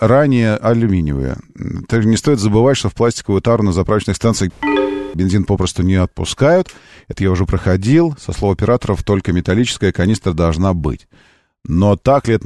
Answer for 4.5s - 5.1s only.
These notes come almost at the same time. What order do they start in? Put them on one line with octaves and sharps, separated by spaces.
D4 G#4 G4 C5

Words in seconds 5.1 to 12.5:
бензин попросту не отпускают. Это я уже проходил. Со слов операторов, только металлическая канистра должна быть. Но так ли это